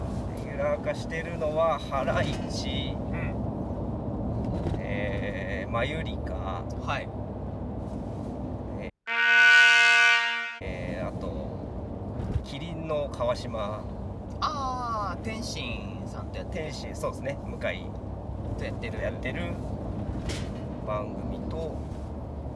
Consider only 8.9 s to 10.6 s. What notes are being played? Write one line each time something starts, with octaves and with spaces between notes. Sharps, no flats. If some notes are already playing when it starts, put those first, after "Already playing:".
A#3 F#6